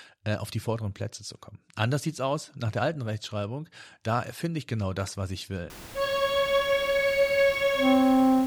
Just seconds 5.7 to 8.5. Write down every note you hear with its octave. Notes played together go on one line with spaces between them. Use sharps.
C#5 C#6
C4